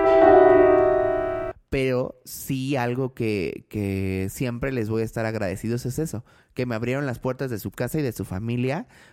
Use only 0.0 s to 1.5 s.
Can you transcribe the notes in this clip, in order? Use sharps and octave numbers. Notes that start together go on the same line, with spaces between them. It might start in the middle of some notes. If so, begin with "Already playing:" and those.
Already playing: E4 G4
D#4 F#4
D#4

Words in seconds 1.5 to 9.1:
pero sí algo que, que siempre les voy a estar agradecidos es eso, que me abrieron las puertas de su casa y de su familia